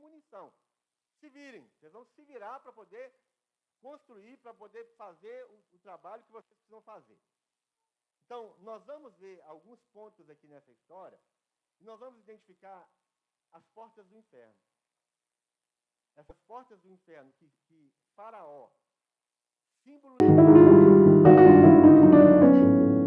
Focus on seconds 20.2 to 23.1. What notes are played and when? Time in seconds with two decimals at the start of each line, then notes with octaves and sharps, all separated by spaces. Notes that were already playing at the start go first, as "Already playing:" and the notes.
Already playing: G#2 F#4
20.28 D#3
20.38 E4
20.47 G#2
20.55 F4
20.66 G3 E4
20.86 G3
21.06 D#3
21.25 G#1 F#4
21.37 F#4
21.45 G2 F4
21.63 G#1 E4
21.83 D3 D#4
22.03 F#3 D#4
22.12 D4
22.22 F#3
22.42 B3 C#4
22.61 A2
22.80 A2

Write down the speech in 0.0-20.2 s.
munição. Se virem, vocês vão se virar para poder construir, para poder fazer o, o, trabalho que vocês precisam fazer. Então, nós vamos ver alguns pontos aqui nessa história, e nós vamos identificar as portas do inferno. Essas portas do inferno que, que Faraó, símbolo